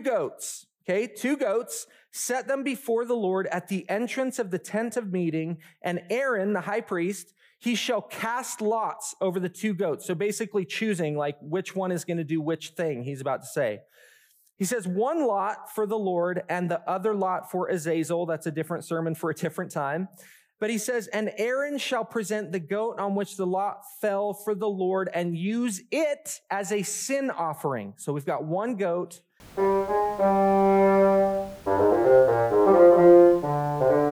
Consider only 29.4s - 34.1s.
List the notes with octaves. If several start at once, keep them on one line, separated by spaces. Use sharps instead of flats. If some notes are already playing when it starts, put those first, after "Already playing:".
G3
G#3
G3
G2
G#2
A#2
C3
A#2
G#2
G3
F3
G3
F3
D3
C3
D3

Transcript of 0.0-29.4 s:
goats, okay, two goats, set them before the Lord at the entrance of the tent of meeting, and Aaron, the high priest, he shall cast lots over the two goats. So basically choosing like which one is going to do which thing he's about to say. He says one lot for the Lord and the other lot for Azazel. That's a different sermon for a different time. But he says, and Aaron shall present the goat on which the lot fell for the Lord and use it as a sin offering. So we've got one goat